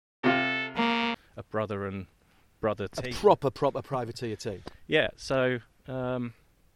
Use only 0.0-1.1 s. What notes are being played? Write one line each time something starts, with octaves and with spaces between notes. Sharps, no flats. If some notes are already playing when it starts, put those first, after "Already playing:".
C3 F4 A4
C#3 A#3